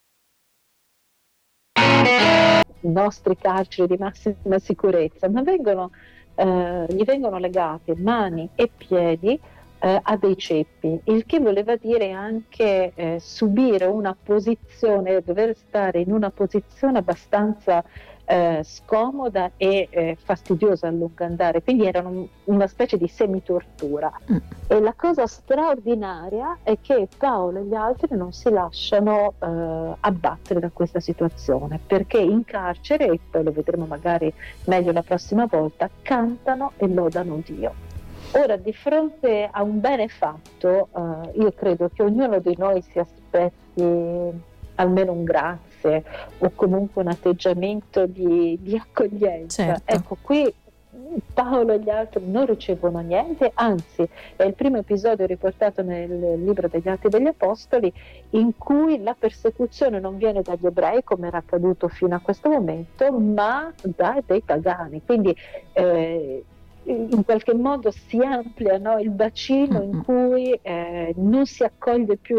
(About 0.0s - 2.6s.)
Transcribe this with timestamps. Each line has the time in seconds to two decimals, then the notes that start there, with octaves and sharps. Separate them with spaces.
1.78 A#2 C#4
2.05 B3
2.19 G#3 E4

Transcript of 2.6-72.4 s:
nostri carceri di massima sicurezza, ma vengono, eh, gli vengono legati mani e piedi eh, a dei ceppi, il che voleva dire anche eh, subire una posizione, dover stare in una posizione abbastanza eh, scomoda e eh, fastidiosa a lungo andare, quindi erano una specie di semitortura. Mm. E la cosa straordinaria è che Paolo e gli altri non si lasciano eh, abbattere da questa situazione, perché in carcere, e poi lo vedremo magari meglio la prossima volta, cantano e lodano Dio. Ora, di fronte a un bene fatto, eh, io credo che ognuno di noi si aspetti almeno un grazie o comunque un atteggiamento di, di accoglienza. Certo. Ecco, qui Paolo e gli altri non ricevono niente, anzi è il primo episodio riportato nel libro degli Atti degli Apostoli in cui la persecuzione non viene dagli ebrei come era accaduto fino a questo momento, ma da dei pagani. Quindi eh, in qualche modo si amplia no, il bacino in cui eh, non si accoglie più